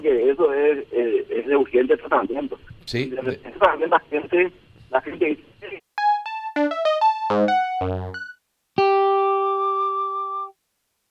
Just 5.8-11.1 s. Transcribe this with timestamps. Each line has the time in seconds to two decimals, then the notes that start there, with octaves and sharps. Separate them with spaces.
5.98 G#5
6.26 A5
6.56 D4
6.71 E5
6.85 D#5
7.01 A5
7.30 G#2
7.48 F#5
7.81 F#2
8.14 F#6
8.78 G4 D6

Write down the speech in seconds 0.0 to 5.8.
que eso es, eh, es de urgente tratamiento. Sí. también la gente, la gente